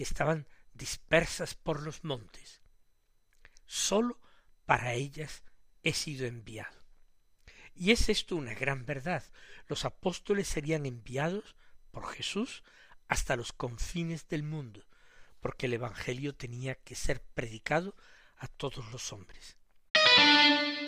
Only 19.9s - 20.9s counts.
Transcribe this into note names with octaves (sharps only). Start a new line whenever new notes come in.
D#5
B4
D4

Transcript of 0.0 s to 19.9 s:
estaban dispersas por los montes. Sólo para ellas he sido enviado. Y es esto una gran verdad. Los apóstoles serían enviados por Jesús hasta los confines del mundo, porque el Evangelio tenía que ser predicado a todos los hombres.